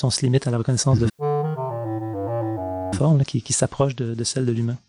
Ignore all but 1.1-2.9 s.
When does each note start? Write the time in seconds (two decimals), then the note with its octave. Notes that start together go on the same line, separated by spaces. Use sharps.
1.21 D3
1.43 D#3
1.56 C3
1.70 A#2
1.85 A2
1.99 A2
2.14 G2
2.28 A#2
2.42 A2
2.57 F#2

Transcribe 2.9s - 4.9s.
forme, qui, qui s'approche de, de, celle de l'humain.